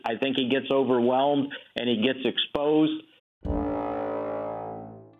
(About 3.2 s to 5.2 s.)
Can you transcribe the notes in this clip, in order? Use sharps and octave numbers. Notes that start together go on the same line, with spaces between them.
A1 D4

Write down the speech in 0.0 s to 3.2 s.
I think he gets overwhelmed and he gets exposed.